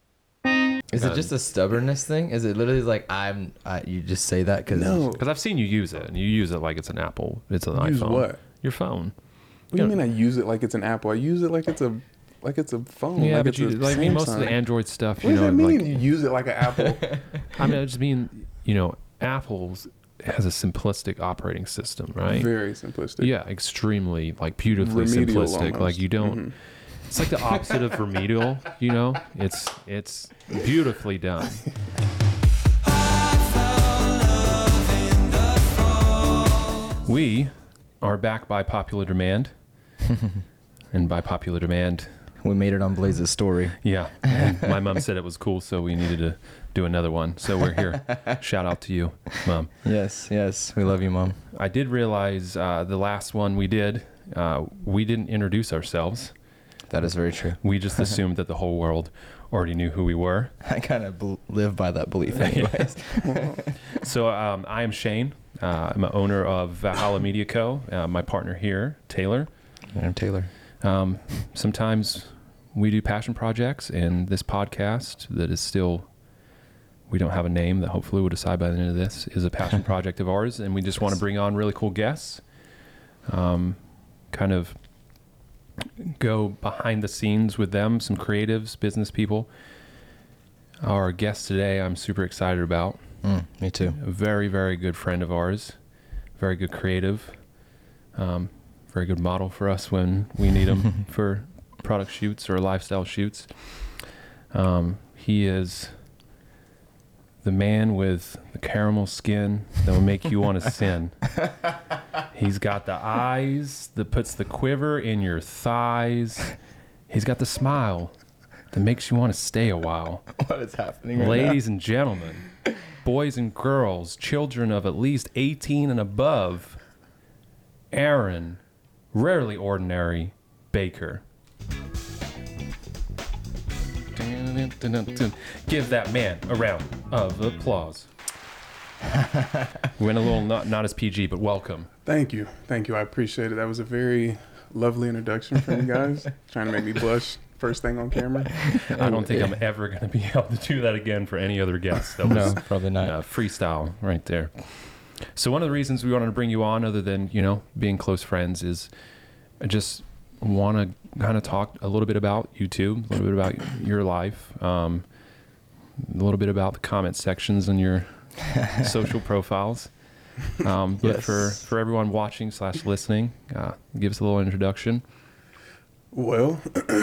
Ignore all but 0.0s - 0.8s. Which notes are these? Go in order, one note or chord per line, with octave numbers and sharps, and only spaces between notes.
C4 D#4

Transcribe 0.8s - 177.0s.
Is it uh, just a stubbornness thing? Is it literally like I'm? I, you just say that because No. Because I've seen you use it, and you use it like it's an Apple. It's an Use iPhone. what? Your phone. What do you mean I use it like it's an Apple? I use it like it's a like it's a phone. Yeah, like but it's you a like I mean most of the Samsung. Android stuff. What You does know, that mean? like you use it like an Apple? I mean, I just mean you know, Apple's has a simplistic operating system, right? Very simplistic. Yeah, extremely like beautifully Remedial simplistic. Like almost. you don't. Mm-hmm. It's like the opposite of remedial. You know, it's it's beautifully done. We are back by popular demand, and by popular demand, we made it on Blaze's story. yeah. my mom said it was cool, so we needed to do another one. So we're here. Shout out to you, mom. Yes, yes, we love you, mom. I did realize uh, the last one we did, uh, we didn't introduce ourselves. That is very true. We just assumed that the whole world already knew who we were. I kind of bel live by that belief, anyways. So um, I am Shane. Uh, I'm an owner of Valhalla Media Co. Uh, my partner here, Taylor. I'm Taylor. Um, sometimes we do passion projects, and this podcast that is still, we don't have a name that hopefully we'll decide by the end of this, is a passion project of ours. And we just want to bring on really cool guests, um, kind of go behind the scenes with them, some creatives, business people. Our guest today, I'm super excited about. Mm, me too. A very, very good friend of ours, very good creative, um, very good model for us when we need him for product shoots or lifestyle shoots. Um, he is the man with the caramel skin that will make you want to sin. He's got the eyes that puts the quiver in your thighs. He's got the smile that makes you want to stay a while. What is happening right Ladies and gentlemen, boys and girls, children of at least 18 and above, Aaron, rarely ordinary, Baker. Give that man a round of applause. Went a little not, not as PG, but welcome. Thank you, thank you. I appreciate it. That was a very lovely introduction from you guys. Trying to make me blush first thing on camera. I don't think I'm ever going to be able to do that again for any other guest. That now? was No, probably not. uh, freestyle right there. So one of the reasons we wanted to bring you on, other than you know being close friends, is just want to kind of talk a little bit about YouTube, a little bit about your life, um, a little bit about the comment sections on your social profiles. Um, but Yes. for for everyone watching slash listening, uh, give us a little introduction. Well,